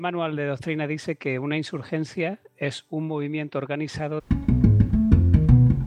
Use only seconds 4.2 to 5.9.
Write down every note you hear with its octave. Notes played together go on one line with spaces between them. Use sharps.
C#4
B1
G#2
C#4
A3
F2
D#3
B2
F1